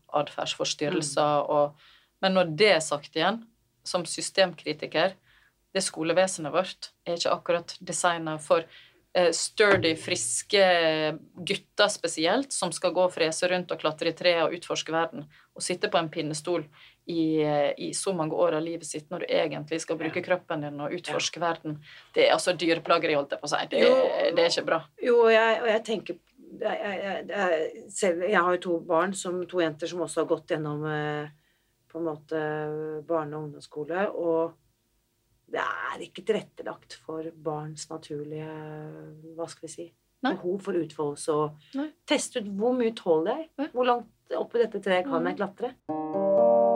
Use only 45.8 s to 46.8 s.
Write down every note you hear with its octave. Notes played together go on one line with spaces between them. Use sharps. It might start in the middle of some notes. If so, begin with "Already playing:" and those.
D#3
G3
A#3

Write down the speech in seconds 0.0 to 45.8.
atferdsforstyrrelser. Og, men når det er sagt igjen, som systemkritiker, det skolevesenet vårt er ikke akkurat designa for sturdy, friske gutter spesielt, som skal gå og frese rundt og klatre i tre og utforske verden, og sitte på en pinnestol i, eh, i så mange år av livet sitt når du egentlig skal bruke kroppen din og utforske verden. Det er altså dyreplageri, holdt jeg på å si. Det, det er ikke bra. Jo, jeg, og jeg tenker jeg, jeg, jeg, jeg, selv, jeg har jo to barn, som, to jenter som også har gått gjennom eh, på en måte barne- og ungdomsskole, og det er ikke tilrettelagt for barns naturlige hva skal vi si, Nei. behov for utfoldelse og Nei. teste ut hvor mye tåler jeg, hvor langt oppi dette treet kan jeg klatre.